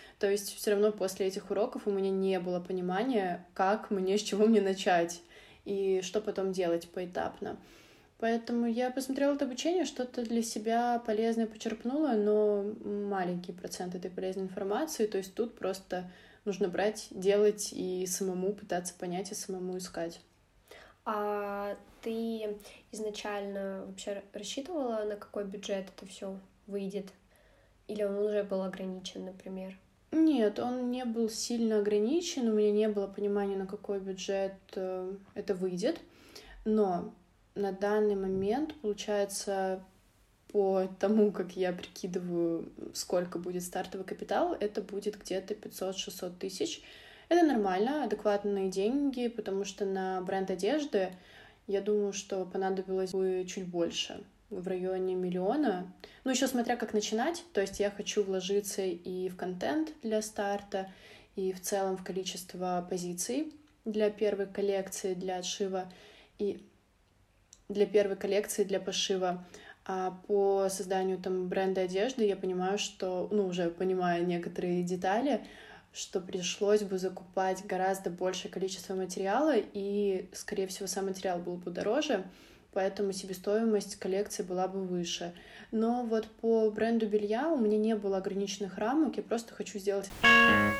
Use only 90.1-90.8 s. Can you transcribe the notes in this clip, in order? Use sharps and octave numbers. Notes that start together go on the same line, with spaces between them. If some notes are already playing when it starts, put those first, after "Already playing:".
A#3 C#5
G#2